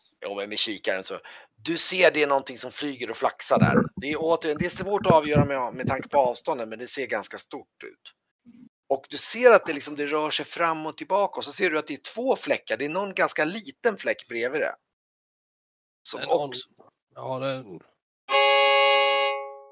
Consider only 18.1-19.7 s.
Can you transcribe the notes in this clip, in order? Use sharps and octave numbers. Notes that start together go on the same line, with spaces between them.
G#4 C#5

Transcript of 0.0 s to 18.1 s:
Ja, men med kikaren så. Du ser det är någonting som flyger och flaxar där. Det är återigen, det är svårt att avgöra med, med tanke på avstånden, men det ser ganska stort ut. Och du ser att det, liksom, det rör sig fram och tillbaka och så ser du att det är två fläckar. Det är någon ganska liten fläck bredvid det. Som någon- också. Ja, det är